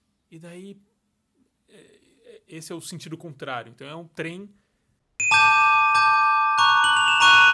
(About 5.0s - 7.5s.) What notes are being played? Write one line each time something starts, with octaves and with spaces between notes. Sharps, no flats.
D#7
A5 D6 G6 E7
A5 D6 G6
A#5 C#6 F#6
F#7
F7
E7
A#5 C#6 F#6 D#7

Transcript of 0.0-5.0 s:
E daí, é, esse é o sentido contrário. Então, é um trem